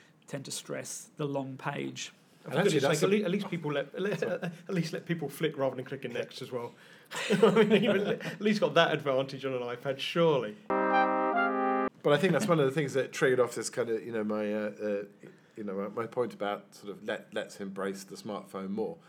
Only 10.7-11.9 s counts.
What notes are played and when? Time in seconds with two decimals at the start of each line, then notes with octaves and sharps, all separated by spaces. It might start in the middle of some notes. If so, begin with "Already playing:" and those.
Already playing: G3 C4 D#4 G4
10.89 G5
11.33 G#3 C4 G4 F5